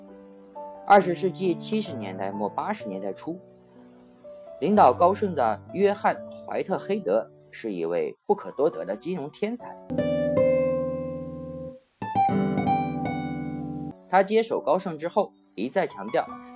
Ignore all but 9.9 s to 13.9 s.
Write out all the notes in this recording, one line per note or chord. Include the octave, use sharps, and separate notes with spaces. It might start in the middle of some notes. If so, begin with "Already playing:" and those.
Already playing: E2 D3 C4
D5
C5
A5
G5
E2 D3 G3 C4 F#5
F#5
G5
F#5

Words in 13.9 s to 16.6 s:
他接手高盛之后，一再强调